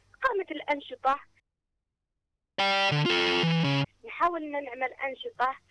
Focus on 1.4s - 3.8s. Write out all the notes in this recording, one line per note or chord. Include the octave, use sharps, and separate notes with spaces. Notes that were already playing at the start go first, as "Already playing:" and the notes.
D5 G5
D3
F4 A4
E3
C#3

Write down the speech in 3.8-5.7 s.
نحاول أن نعمل أنشطة